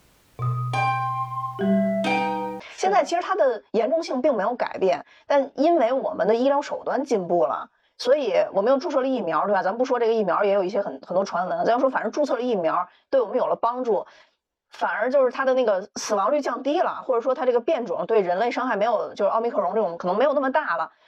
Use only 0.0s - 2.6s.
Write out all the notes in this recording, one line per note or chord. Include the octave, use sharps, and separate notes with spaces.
B2 D#6
G5 C6
G3 G4 E5
D#4 B4 G5